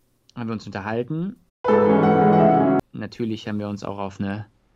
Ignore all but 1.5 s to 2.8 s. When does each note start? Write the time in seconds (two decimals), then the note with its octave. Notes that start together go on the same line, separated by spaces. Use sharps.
1.64 B4
1.68 G#2 A4
1.86 E3 G#3 C#4
2.03 G#2 F#5
2.21 E3 G#3 C#4
2.33 F#5
2.38 C#3 E5
2.56 F#3 C#4